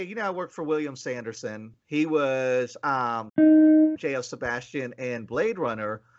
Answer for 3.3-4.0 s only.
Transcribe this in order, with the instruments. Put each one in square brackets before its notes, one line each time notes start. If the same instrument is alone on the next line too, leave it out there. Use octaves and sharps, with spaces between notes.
[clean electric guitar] D#4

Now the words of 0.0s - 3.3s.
you know, I worked for William Sanderson. He was um,